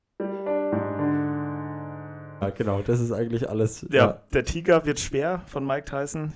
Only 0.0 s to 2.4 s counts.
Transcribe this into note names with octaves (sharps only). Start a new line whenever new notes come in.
G3
D4
G#2
D3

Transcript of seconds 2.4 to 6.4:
Ja, genau, das ist eigentlich alles. Ja, ja, der Tiger wird schwer von Mike Tyson.